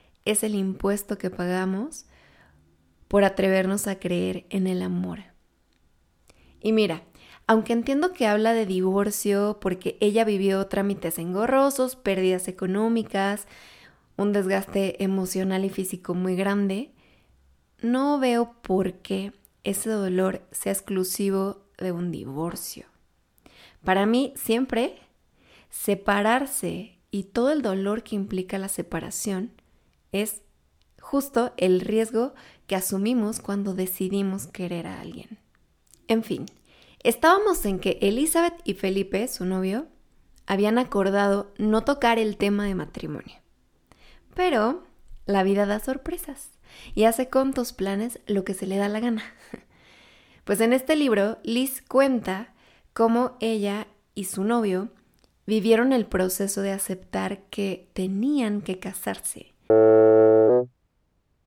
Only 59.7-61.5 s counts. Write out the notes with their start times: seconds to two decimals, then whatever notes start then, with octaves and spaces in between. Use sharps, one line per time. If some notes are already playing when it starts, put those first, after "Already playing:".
Already playing: A2
60.49 B2